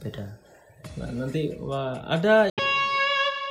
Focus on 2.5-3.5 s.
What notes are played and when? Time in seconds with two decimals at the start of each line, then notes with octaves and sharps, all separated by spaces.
2.59 C#5